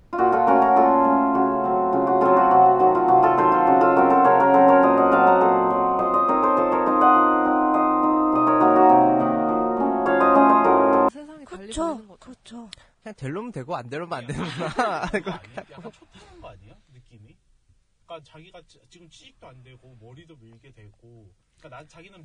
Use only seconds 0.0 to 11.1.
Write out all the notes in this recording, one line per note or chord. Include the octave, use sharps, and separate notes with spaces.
F4
A#2 F#4
F4 A4
A3 C#4 F#4 A#4
F#4 A#4
A#2 F4 A4
A3 C#4
C#3 F#4
F#3 C4
C#3 F4
F#4
F#3 C4 F4 A4
F#4
C3 F#4
F#4
D#3 F#3 F#4
F4
C3 F#4
F4 A4
D#3 F#3 A4 C5
F4
C#3 F#4
F4 A4
F#3 C4 F#4 A#4
A4 C5
C#3 A#4 C#5
F#4 A#4
F#3 C4 A4 C5
A#4 C#5
A#2 C5 D#5
D#5 F#5
F#3 C4 F5 A5
F#5 A#5
A#2 A4 C5
F#3 C4
F3 C5 D#5
C5 D#5
C4 D#4 A#4 C#5
A4 C5
F3 A4 C5
A#4 C#5
C4 D#4 C5 D#5
D#5 F#5
F3
C4 D#4
F3 C5 D#5
C4 D#4
C3 D#5
A#4 C#5
D#3 A#3 D#4 F#4 A#4
F#4 A#4
C3
D#3 A#3 D#4
F3
A3 C#4
F3 C#5 F5
C5 D#5
A3 C#4 C5 D#5
C5 D#5
A2 F#4 A#4
A4 C5